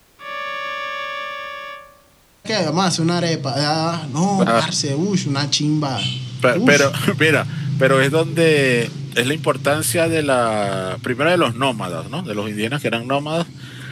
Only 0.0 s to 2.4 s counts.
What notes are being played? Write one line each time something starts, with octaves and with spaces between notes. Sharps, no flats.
C#5 D5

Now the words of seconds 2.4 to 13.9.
qué? Vamos a hacer una arepa. Ah, no, Ah. parce, uy, una chimba. pe- pero, mira, pero es donde es la importancia de la, primero de los nómadas, ¿no? De los indígenas que eran nómadas,